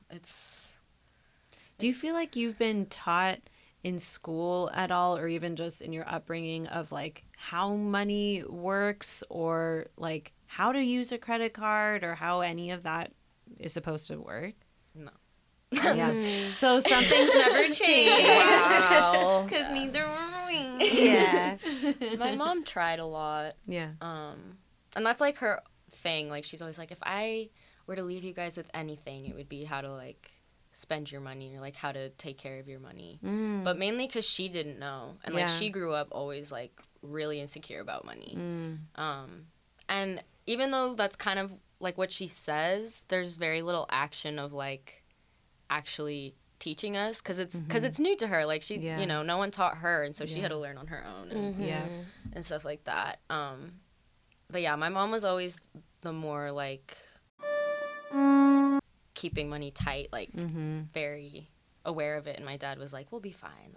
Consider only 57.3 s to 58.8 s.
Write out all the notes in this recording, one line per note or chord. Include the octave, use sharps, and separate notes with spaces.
D5
C#4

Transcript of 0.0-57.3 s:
It's Do you feel like you've been taught in school at all, or even just in your upbringing, of like how money works, or like how to use a credit card, or how any of that is supposed to work? No. Yeah. so some things never change. Wow. Because neither were we. Yeah. my mom tried a lot. Yeah. Um, and that's like her thing. Like she's always like, if I were to leave you guys with anything, it would be how to like spend your money or like how to take care of your money. But mainly because she didn't know, and like Yeah. she grew up always like really insecure about money. Mm. Um, and even though that's kind of like what she says, there's very little action of like actually teaching us because it's because it's new to her like she Yeah. you know no one taught her and so she had to learn on her own and Yeah. and stuff like that. Um, but yeah, my mom was always the more like